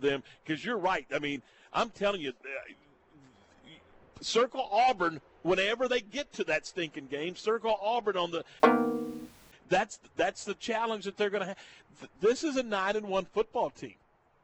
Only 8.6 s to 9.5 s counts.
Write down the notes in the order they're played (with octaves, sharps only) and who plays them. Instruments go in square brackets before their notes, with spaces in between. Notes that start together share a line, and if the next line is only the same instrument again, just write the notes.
[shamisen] D#3 A#3 B3